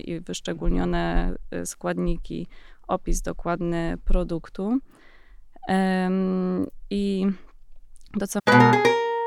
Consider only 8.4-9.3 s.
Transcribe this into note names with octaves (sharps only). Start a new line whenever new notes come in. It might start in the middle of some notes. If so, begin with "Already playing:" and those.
B2 G#3 B4
A#4
G#4
A#4